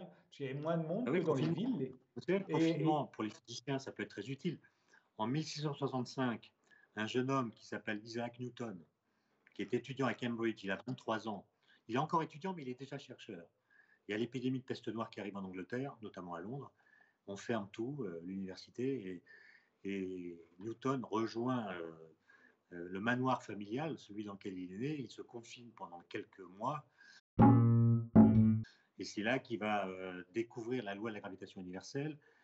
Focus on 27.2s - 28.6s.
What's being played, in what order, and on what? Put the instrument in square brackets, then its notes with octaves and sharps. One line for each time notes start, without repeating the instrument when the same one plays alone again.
[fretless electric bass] A#2 [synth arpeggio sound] F3 A3 C#4 F#4
[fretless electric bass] A2 [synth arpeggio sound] F3 A3 C#4 F#4
[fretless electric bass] A2